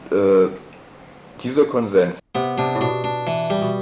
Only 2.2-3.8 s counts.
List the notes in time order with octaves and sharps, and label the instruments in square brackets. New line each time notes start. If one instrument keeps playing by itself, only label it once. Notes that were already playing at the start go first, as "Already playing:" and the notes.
[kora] C3 [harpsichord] B3
[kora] C3 [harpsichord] D4
[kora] A2
[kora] B2 [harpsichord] D4
[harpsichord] D4
E3
G3
[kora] B2